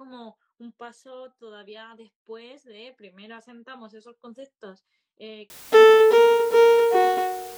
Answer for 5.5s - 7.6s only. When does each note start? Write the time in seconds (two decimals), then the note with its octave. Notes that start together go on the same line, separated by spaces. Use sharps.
5.72 A4
6.12 A#4
6.52 A#4
6.92 F#4